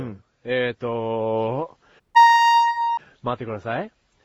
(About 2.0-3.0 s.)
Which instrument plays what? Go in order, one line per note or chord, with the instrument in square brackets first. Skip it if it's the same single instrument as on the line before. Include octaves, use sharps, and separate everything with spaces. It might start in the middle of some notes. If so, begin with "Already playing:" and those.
[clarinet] A#5